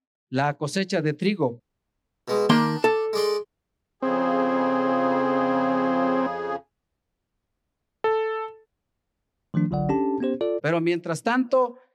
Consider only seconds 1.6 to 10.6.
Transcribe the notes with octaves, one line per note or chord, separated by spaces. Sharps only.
B2 G#3
D#3 A#3 D4 C6
A4
G#3 D5 C6
F2 C#3 C4 G#4
A4
D#3 F3 A3 D4
G1 C2 D3 F#3 D5 F#5
C#4 D4 G4 A4 A5
B3 C#4 G4 C5
F4 A4 D5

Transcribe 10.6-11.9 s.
Pero mientras tanto,